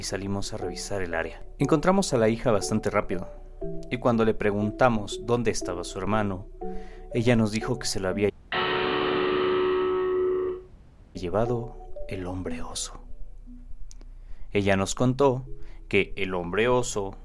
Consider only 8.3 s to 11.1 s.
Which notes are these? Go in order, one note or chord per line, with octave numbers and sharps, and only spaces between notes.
F#4 A4 A#4 C#5 E5 F#5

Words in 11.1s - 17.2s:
llevado el hombre oso. Ella nos contó que el hombre oso